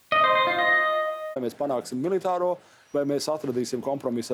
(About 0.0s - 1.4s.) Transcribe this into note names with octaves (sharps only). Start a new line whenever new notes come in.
D#5
C5
C5
F4
D#5